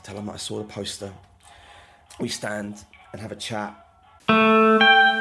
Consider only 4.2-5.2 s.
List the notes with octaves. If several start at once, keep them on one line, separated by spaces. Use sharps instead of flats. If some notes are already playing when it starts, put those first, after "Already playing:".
A3
G5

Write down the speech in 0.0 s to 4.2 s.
I tell them I saw the poster. We stand and have a chat.